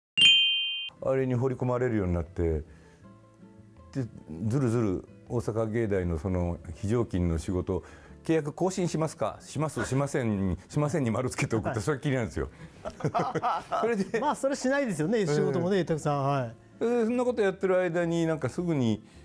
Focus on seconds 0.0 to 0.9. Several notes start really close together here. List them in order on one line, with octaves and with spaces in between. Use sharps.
F7 G7 D#7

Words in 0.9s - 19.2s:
あれに放り込まれるようになってでずるずる大阪芸大のその非常勤の仕事契約更新しますか？しますしませんにしませんに丸つけておくってそれっきりなんですよ。それでまあそれしないですよね仕事もねたくさんはい。でそんなことやってる間になんかすぐに